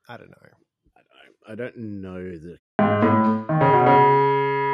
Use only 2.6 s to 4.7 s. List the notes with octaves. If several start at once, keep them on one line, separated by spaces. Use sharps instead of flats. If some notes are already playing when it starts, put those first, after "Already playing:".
G#2
A2
D#3
C#3
B2
C#3